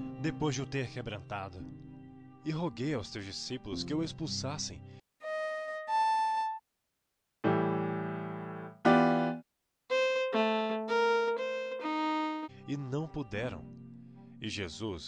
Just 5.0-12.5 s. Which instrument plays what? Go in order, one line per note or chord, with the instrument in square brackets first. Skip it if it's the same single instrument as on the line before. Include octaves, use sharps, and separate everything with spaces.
[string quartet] D#5
A5
[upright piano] A2 E3 G3
E3 B3 F4 G4 D5
[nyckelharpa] C5
A3
A#4
C5
D#4